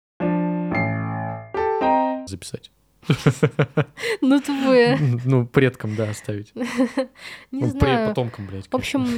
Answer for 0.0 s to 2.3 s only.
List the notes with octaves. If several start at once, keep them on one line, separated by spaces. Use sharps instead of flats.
F3 D4
A1 C7
G4 A4
C4 D#5 G5 A#5